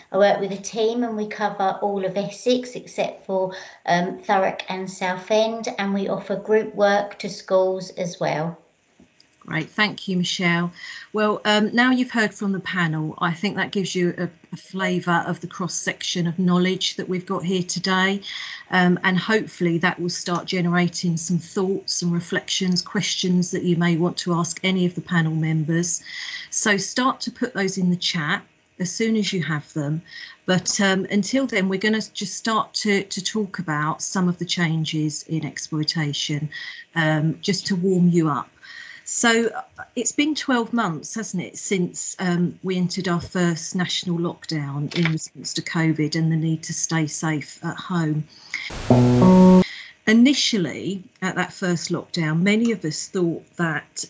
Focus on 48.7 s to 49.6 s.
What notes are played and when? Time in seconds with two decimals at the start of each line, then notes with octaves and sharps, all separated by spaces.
48.90 B2
49.22 F#3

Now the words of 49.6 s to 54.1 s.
Initially, at that first lockdown, many of us thought that